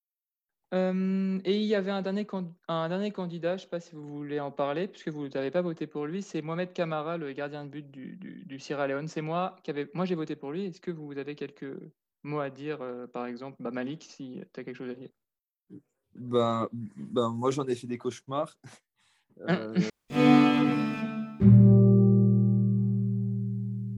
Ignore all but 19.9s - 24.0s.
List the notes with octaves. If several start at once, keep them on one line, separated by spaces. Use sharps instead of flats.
D3 B3
A3
A#2 G3 G4